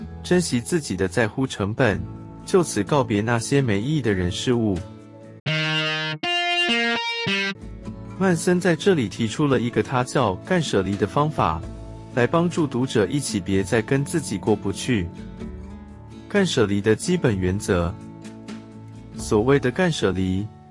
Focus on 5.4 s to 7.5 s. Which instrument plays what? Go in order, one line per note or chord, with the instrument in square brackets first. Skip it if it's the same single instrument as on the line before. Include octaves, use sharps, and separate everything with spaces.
[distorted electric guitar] D#3
F4
A#3
A#4
G3